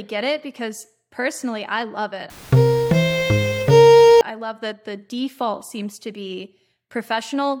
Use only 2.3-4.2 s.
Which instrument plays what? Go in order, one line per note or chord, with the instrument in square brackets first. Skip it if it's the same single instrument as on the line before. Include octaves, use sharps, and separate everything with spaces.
[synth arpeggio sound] C3 [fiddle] A#4
[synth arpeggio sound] E3 [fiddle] C5
[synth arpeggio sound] G#2
[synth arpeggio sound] C#3 [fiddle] A#4